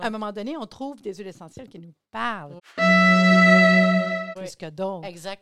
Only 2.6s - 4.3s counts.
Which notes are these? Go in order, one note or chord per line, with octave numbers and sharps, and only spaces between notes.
F#3 E5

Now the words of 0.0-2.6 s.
à un moment donné, on trouve des huiles essentielles qui nous parlent Oui.